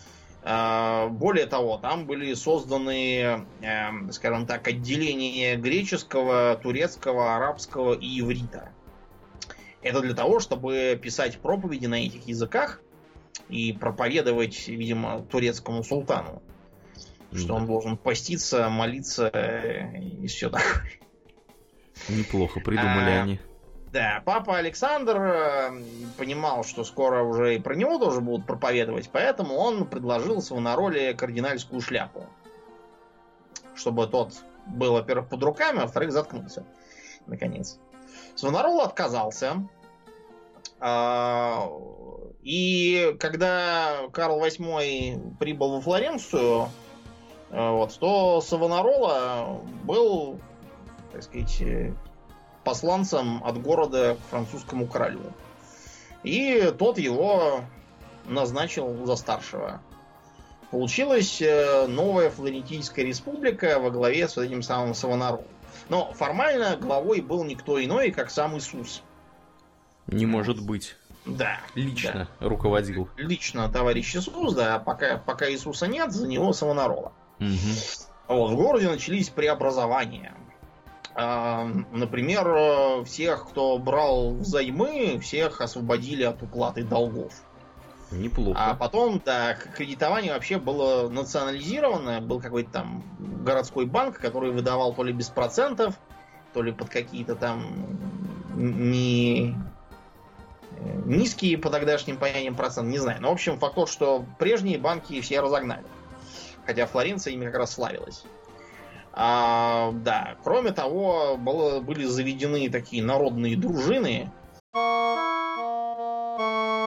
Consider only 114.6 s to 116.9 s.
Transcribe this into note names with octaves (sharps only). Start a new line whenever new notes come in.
A#3 C#6
E4
A#3
A#3
A3 C#6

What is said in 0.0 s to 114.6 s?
А, более того, там были созданы, эм, скажем так, отделения греческого, турецкого, арабского и иврита. Это для того, чтобы писать проповеди на этих языках и проповедовать, видимо, турецкому султану. Что он должен поститься, молиться э, и все такое. Неплохо придумали а, они. Да, папа Александр э, понимал, что скоро уже и про него тоже будут проповедовать, поэтому он предложил на роли кардинальскую шляпу. Чтобы тот был, во-первых, под руками, а во-вторых, заткнулся. Наконец. Свонарол отказался. А, и когда Карл VIII прибыл во Флоренцию, вот, то Савонарола был, так сказать, э, посланцем от города к французскому королю. И тот его назначил за старшего. Получилась э, новая Флорентийская республика во главе с этим самым Савонаролом. Но формально главой был никто иной, как сам Иисус. Не может быть. Да. Лично да. руководил. Лично товарищ Иисус, да. Пока, пока Иисуса нет, за него Савонарола. Угу. Вот, в городе начались преобразования. Например, всех, кто брал взаймы, всех освободили от уплаты долгов. Неплохо. А потом, да, кредитование вообще было национализировано. Был какой-то там городской банк, который выдавал то ли без процентов, то ли под какие-то там не низкие по тогдашним понятиям процент, не знаю. Но, в общем, факт тот, что прежние банки все разогнали. Хотя Флоренция ими как раз славилась. А, да, кроме того, было, были заведены такие народные дружины,